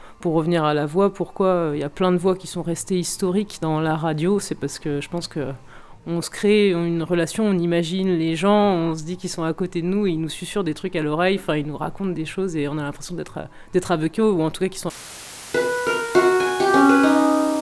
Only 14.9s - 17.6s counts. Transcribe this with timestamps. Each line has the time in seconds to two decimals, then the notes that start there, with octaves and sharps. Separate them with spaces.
15.54 B4
15.87 A#4
16.15 F#4
16.40 G#5
16.60 G4
16.74 C#4
16.89 B4
17.03 D#4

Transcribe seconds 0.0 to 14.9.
pour revenir à la voix, pourquoi euh, il y a plein de voix qui sont restées historiques dans la radio C'est parce que je pense que on se crée une relation, on imagine les gens, on se dit qu'ils sont à côté de nous, et ils nous susurrent des trucs à l'oreille, enfin ils nous racontent des choses et on a l'impression d'être avec eux ou en tout cas qu'ils sont